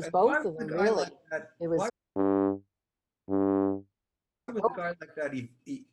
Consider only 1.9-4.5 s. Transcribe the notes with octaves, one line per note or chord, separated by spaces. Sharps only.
G2
G2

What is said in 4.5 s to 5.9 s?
was both. a guy like that he, he,